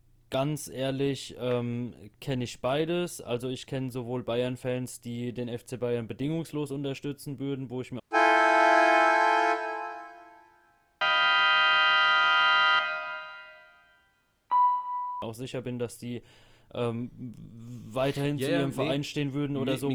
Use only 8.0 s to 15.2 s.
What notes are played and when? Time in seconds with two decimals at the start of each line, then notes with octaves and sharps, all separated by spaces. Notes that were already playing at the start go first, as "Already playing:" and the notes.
8.13 E4 F4 A4 G5 G#5
11.01 D#5 F5 G5 B5
14.51 B5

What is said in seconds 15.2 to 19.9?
auch sicher bin, dass die ähm, weiterhin ja, zu ihrem nee, Verein stehen würden oder mir, sowas.